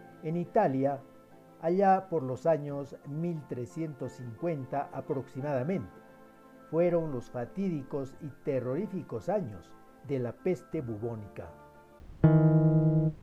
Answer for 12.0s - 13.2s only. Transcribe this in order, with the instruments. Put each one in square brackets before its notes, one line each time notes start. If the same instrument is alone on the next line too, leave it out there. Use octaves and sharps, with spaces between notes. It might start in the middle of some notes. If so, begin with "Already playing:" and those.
[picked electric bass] D#3 E3